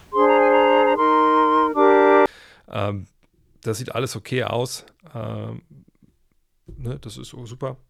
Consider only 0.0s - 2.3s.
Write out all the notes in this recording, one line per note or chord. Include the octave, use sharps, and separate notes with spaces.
D4 G#4 C5 C6
A#5
G#5
A#5
A#5
D#4 A#4 C6
D4 G4 A#4 D6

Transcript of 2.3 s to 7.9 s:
Ähm, das sieht alles okay aus. Ähm, Ne, das ist super.